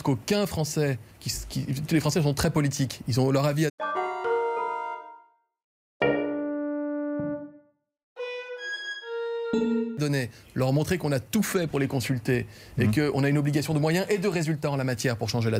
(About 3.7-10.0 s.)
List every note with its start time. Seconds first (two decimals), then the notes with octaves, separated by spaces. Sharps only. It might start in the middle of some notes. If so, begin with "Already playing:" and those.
3.80 D4 C5 D#5 A5 D6
3.95 F#4 G4 F5 F#5 A#5 B5
4.24 D#4 A#4 F5
4.57 A4 B5
6.02 C#2 D4 A#4
8.17 B4
8.59 G#6
9.04 A#4
9.53 A#3 A4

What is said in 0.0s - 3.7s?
qu'aucun Français, qui, qui- tous les Français sont très politiques, ils ont leur avis à